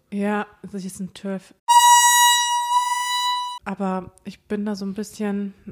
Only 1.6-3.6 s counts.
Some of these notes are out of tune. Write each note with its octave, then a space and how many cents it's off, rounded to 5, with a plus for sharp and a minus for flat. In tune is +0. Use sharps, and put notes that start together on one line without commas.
B5 -40
B5 -5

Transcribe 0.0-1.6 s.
Ja, das ist ein Turf.